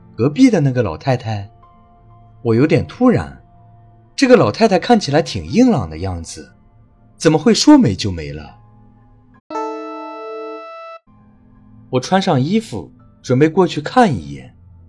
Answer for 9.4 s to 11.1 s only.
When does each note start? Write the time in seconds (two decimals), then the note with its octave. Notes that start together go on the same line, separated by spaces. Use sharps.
9.50 D#4 A4 E5